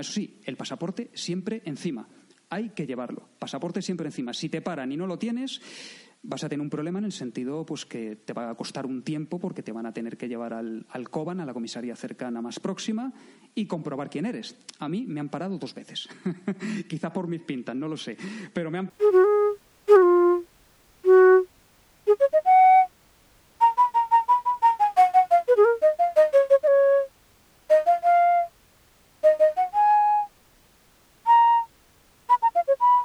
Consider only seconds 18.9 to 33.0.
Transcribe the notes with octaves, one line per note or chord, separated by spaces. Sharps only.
G#4
F#4
G#4
G#4
F#4
F4
F#4
G#4
C#5
D#5
F#5
A#5
B5
A#5
A#5
B5
B5
A#5
G#5
F#5
F#5
F5
B4
G#4
A#4
D#5
F5
D#5
C#5
C#5
D#5
C#5
D#5
F5
F5
D#5
D#5
F#5
G#5
A#5
B5
A#5
F5
C#5
B5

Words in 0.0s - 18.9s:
Eso sí, el pasaporte siempre encima. Hay que llevarlo. Pasaporte siempre encima. Si te paran y no lo tienes, vas a tener un problema en el sentido pues que te va a costar un tiempo porque te van a tener que llevar al, al COBAN, a la comisaría cercana más próxima, y comprobar quién eres. A mí me han parado dos veces. Quizá por mis pintas, no lo sé. Pero me han